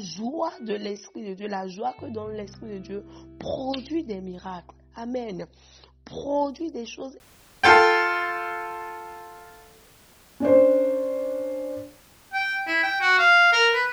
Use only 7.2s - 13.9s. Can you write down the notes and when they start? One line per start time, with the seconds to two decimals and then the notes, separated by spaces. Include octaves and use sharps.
7.63 F4 A4 G5
10.40 C#4 D4 C5
12.33 G5
12.67 E4
12.83 G5
13.01 F#4
13.18 F5
13.53 A#4
13.74 B4